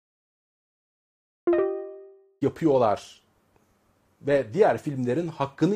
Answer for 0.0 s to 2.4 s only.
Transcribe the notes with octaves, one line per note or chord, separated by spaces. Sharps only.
F4
D#5
G4